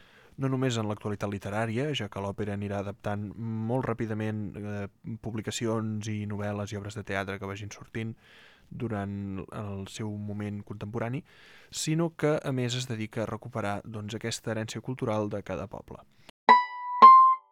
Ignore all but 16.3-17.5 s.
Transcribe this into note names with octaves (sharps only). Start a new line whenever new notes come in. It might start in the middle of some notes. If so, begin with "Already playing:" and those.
B5
C6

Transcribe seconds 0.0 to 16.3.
no només en l'actualitat literària, ja que l'òpera anirà adaptant molt ràpidament eh, publicacions i novel·les i obres de teatre que vagin sortint durant el seu moment contemporani, sinó que a més es dedica a recuperar doncs, aquesta herència cultural de cada poble.